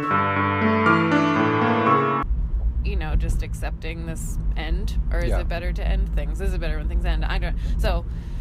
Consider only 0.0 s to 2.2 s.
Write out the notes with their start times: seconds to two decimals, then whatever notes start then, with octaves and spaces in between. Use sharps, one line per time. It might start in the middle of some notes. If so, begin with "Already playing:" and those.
Already playing: D3 C#6 E6
0.11 G2
0.36 G2
0.61 A3
0.86 E3 D6 F6
1.12 D4
1.36 A2
1.61 A#3
1.86 C#3 C#6 E6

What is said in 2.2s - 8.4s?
you know just accepting this end or is Yeah. it better to end things is it better when things end i don't so